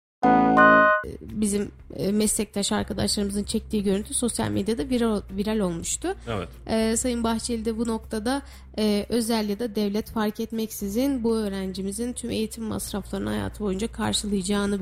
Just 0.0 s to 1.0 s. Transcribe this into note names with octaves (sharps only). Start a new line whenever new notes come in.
A1 B3 F#5
D#5 C6 F#6